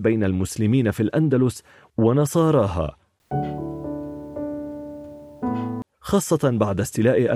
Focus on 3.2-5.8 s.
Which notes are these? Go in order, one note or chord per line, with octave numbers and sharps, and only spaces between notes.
D2 D3 F#3 A3 F#5
E4
D4
D4
A2 A3 B3